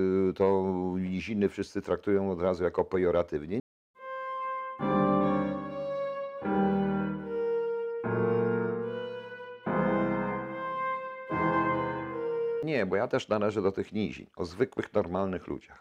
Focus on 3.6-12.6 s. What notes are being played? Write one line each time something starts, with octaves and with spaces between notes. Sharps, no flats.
C5
D#2 D3 G3 C4 D5
C#5
C#5
D#2 D#3 G3 B4
A#4
A#2 F#3 A3 A#4
B4
C2 C3 E3 G#3 B3 C5
C5
E2 C3 E3 G#3 C5
B4
A#4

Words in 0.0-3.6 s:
y, to niziny wszyscy traktują od razu jako pejoratywnie?